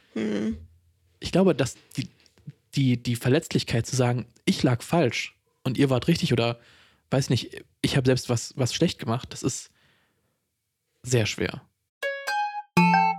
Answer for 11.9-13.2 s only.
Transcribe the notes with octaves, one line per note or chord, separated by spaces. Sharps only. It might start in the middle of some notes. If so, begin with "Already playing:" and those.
C#5
G#5 G6
F3 A4 D#7
G5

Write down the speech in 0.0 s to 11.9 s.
Hm. Ich glaube, dass die, die, die Verletzlichkeit zu sagen, ich lag falsch und ihr wart richtig oder weiß nicht, ich habe selbst was, was schlecht gemacht, das ist sehr schwer.